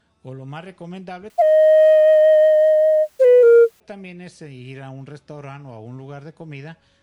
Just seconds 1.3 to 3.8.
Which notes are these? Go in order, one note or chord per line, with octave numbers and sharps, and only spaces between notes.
F5
D#5
C5
B4
A#4